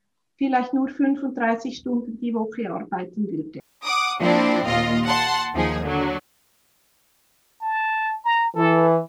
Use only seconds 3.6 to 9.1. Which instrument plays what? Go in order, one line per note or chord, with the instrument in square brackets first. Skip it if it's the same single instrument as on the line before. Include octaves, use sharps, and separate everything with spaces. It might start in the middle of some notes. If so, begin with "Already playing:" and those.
[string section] F#5 D6 D#6
F3 A#3 C4 D4 E4
D#2 A#2 F4 D#5
F#5 A5 C6
D#2 F3 D#4 G#4
D3 F#3
[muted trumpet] A5
A#5
[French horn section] E3 [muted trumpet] A4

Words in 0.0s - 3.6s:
vielleicht nur 35 Stunden die Woche arbeiten würde.